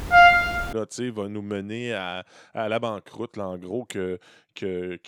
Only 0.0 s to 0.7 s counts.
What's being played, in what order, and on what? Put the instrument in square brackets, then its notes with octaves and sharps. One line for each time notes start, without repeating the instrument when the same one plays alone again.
[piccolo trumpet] F5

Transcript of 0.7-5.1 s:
là, va nous mener à, la banqueroute, en gros, que, que,